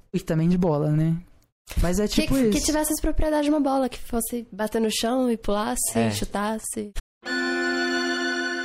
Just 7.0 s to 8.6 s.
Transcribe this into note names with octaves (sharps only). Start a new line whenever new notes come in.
C4 F4 F#6 A6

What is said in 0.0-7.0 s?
E também de bola, né? Mas é Que, tipo que isso. tivesse as propriedades de uma bola, que fosse bater no chão e pulasse, É. chutasse.